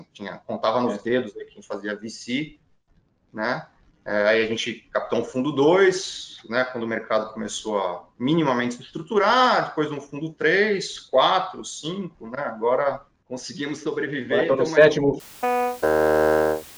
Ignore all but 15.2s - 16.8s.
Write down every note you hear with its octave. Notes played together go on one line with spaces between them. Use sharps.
B3
D#2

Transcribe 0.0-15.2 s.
Tinha, contava nos dedos aí quem fazia VC, né? É, aí a gente captou um fundo 2, né, quando o mercado começou a minimamente se estruturar, depois um fundo 3, 4, 5, né, agora conseguimos sobreviver. Agora então, no sétimo mas...